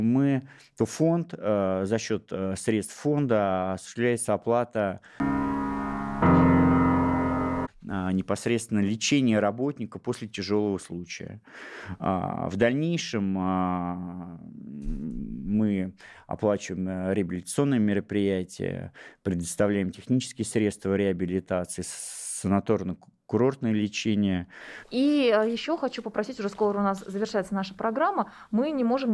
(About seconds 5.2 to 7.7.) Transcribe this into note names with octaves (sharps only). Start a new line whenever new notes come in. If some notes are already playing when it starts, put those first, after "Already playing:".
Already playing: D#2 C#3 G#3 D#4
F1 F2 C3 D#3